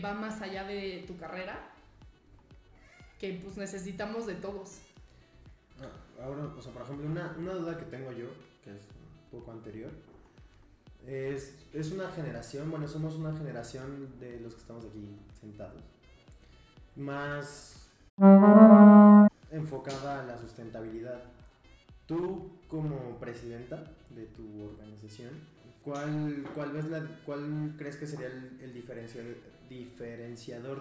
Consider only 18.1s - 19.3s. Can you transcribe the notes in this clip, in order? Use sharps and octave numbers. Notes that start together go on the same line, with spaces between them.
G3
G#3
A3
G#3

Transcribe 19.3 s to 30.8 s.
enfocada a la sustentabilidad. Tú como presidenta de tu organización, ¿cuál, cuál, ves la, cuál crees que sería el, el diferenciador